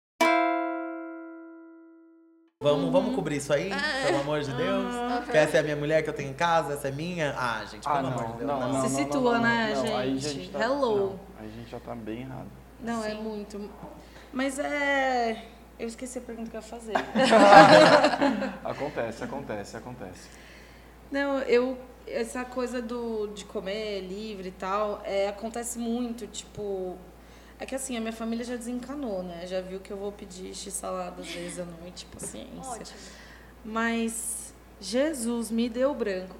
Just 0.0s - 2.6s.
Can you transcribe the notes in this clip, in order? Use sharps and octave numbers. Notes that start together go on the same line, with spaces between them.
E4 C5 F5